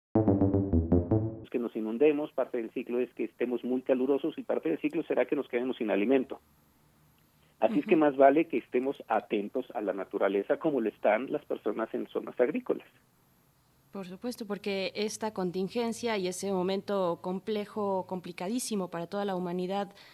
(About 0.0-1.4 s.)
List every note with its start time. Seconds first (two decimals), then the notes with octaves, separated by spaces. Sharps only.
0.15 A2
0.28 G2
0.41 G2
0.54 G2
0.73 E2
0.92 F2
1.11 A2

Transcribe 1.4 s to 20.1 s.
es que nos inundemos, parte del ciclo es que estemos muy calurosos y parte del ciclo será que nos quedemos sin alimento. Así es que más vale que estemos atentos a la naturaleza como lo están las personas en zonas agrícolas. Por supuesto, porque esta contingencia y ese momento complejo, complicadísimo para toda la humanidad